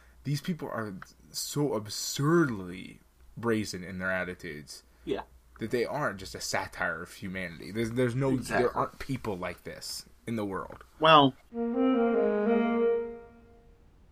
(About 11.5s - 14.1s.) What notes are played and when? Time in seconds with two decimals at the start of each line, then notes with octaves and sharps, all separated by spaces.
11.54 A#3
11.74 C4
11.94 A#3
12.14 G#3
12.46 A#3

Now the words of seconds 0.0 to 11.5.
these people are so absurdly brazen in their attitudes Yeah. That they aren't just a satire of humanity. There's there's no Exactly. there aren't people like this in the world. Well,